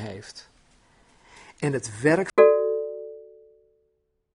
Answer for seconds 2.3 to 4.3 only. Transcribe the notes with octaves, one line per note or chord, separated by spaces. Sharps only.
F#4 A4 D5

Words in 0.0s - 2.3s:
heeft. En het werk